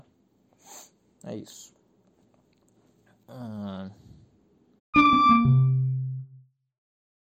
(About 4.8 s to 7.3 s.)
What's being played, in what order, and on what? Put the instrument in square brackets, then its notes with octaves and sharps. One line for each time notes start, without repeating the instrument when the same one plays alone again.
[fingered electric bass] D4 [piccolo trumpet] D6
[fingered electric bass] C4
A#3
C3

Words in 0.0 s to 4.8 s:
É isso. Hum.